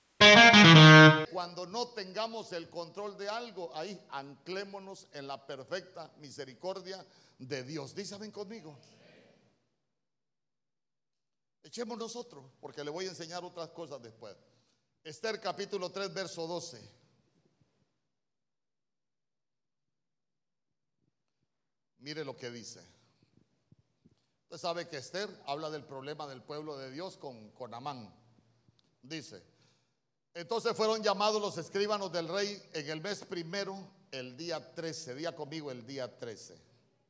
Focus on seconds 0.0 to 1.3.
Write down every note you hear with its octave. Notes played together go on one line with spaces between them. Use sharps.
G#3
A#3
G#3
E3
D#3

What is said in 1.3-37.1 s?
Cuando no tengamos el control de algo, ahí anclémonos en la perfecta misericordia de Dios. Ven conmigo. Echemos nosotros, porque le voy a enseñar otras cosas después. Esther capítulo 3, verso 12. Mire lo que dice. Usted sabe que Esther habla del problema del pueblo de Dios con, con Amán. Dice, entonces fueron llamados los escribanos del rey en el mes primero, el día 13. Día conmigo el día 13.